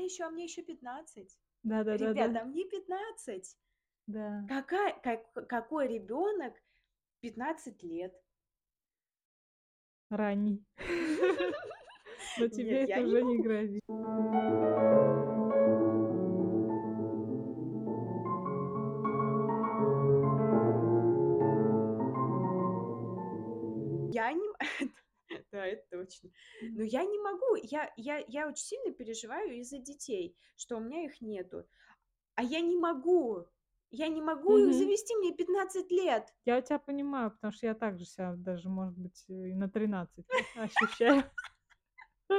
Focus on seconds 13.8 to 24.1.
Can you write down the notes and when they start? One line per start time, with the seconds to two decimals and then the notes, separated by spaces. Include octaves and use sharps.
13.89 A3
14.03 A3
14.18 A3
14.33 A3 F#5
14.48 A2
14.62 A3 D#5
14.77 A3 C#5
14.91 C#3 C5
15.06 A3
15.21 A3
15.36 A3
15.50 A3 C#5
15.66 A2
15.80 A2
15.95 A2
16.10 F#3
16.24 A2
16.39 A2
16.54 A2
16.68 A2 A5
16.83 A3
16.99 A2
17.13 A2
17.28 C3
17.43 C3
17.57 D#3
17.72 A3
17.86 A#2 A5
18.01 F#3
18.07 A5
18.16 F#3
18.25 C6
18.31 F#3
18.45 C#3 C#6
18.60 C#3
18.75 A3 C#6
18.89 A3
19.04 C#3 C#6
19.19 A3 C#6
19.34 A3
19.49 A3 A#5
19.63 A3 C#6
19.78 C#3
19.93 C#3
20.08 C#3
20.22 A3 C6
20.38 A3
20.52 A#2
20.66 A#2
20.81 F3
20.96 F3
21.11 C#3
21.26 C#3
21.40 A2 A5
21.55 A3
21.70 A2
21.85 A3
21.99 C3 A#5
22.14 C3 C6
22.29 F#3
22.43 F#3 A#5
22.58 A#2 C6
22.73 A#3
22.88 A#2
23.02 F#3
23.17 A#3 A5
23.32 A2
23.47 A#3
23.62 A2
23.76 C#3
23.91 F3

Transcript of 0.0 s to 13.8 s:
я ещё, а мне ещё 15. Да-да-да-да. Ребята, а мне 15. Да. Какая как какой ребёнок в 15 лет? Ранний. Но тебе это уже не грозит.